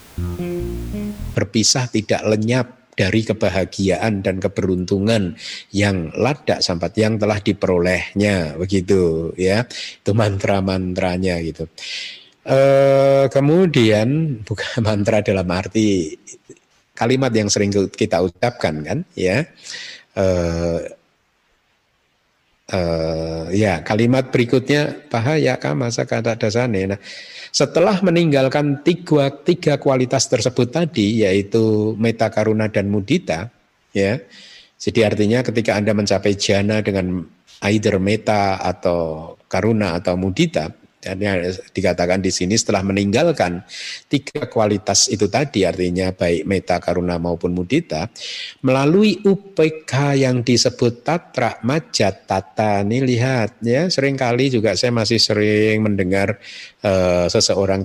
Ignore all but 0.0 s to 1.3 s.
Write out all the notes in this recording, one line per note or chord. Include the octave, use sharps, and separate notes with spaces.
F2
F3
A#1
G#3
E1